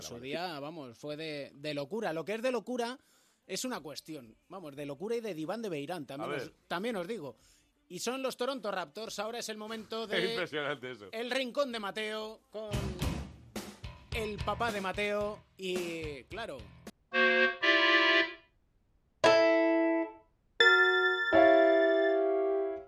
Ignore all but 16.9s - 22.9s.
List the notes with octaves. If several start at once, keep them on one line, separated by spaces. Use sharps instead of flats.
A#3 F#4 C5
E4 F4 G4 D5 E5
E4 A4
F#4 A#4 A6
E4 G4 C#5 F5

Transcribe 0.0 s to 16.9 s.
En su vale. día, vamos, fue de, de locura. Lo que es de locura es una cuestión. Vamos, de locura y de diván de Beirán, también, os, también os digo. Y son los Toronto Raptors. Ahora es el momento de Impresionante eso. el rincón de Mateo con el papá de Mateo y, claro,